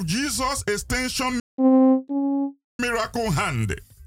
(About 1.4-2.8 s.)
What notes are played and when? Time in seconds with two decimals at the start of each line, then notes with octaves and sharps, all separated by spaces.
1.59 C4
2.10 C#4